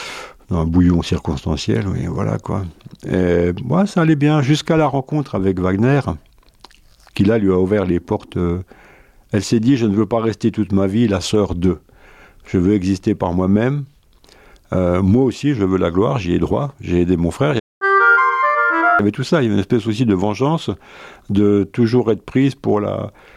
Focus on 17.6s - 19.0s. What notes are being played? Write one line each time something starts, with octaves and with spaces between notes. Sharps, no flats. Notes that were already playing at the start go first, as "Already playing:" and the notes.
G4
A#4
C6
C6
D5
A#4
E4
F5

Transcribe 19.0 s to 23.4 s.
avait tout ça, il y avait une espèce aussi de vengeance, de toujours être prise pour la,